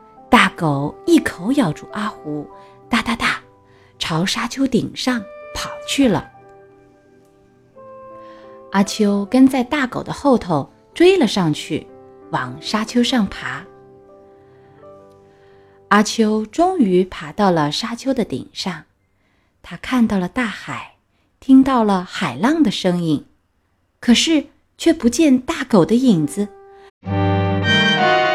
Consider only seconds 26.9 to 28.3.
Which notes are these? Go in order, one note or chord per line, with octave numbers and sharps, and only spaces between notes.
G2 F3 G3 D4 G4
D#3 G3 A3 G5 G6 A#6
F4 F#4 D#5 F5 F#5